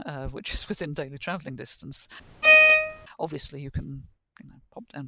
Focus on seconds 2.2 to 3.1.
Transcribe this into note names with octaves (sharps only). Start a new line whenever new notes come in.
D#5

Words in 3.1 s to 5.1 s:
obviously you can you know pop down